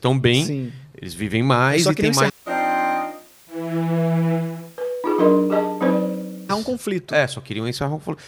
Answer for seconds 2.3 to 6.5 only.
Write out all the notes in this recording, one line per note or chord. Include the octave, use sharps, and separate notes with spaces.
F3 C4 D4 D#4 F4 D#5
E3
B4
D#4 F4 G#4
F#3 D4 A#4 D#5 C6
G4 G#4 D#5 A5
F#3 C4 D#4 B4 C5 D5